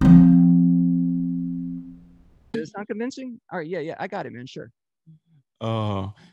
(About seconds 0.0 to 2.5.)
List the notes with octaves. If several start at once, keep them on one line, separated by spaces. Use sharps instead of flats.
F3 C4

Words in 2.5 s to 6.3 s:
Does it sound convincing? All right. Yeah. Yeah. I got it, man. Sure. Oh,